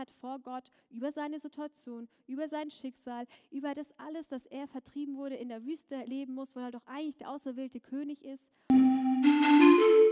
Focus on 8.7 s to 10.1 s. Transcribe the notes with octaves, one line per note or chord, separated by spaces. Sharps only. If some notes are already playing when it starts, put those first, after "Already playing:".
Already playing: C4
D4
D4
F4
A4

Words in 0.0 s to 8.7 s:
hat vor Gott über seine Situation, über sein Schicksal, über das alles, dass er vertrieben wurde, in der Wüste leben muss, weil er doch eigentlich der auserwählte König ist.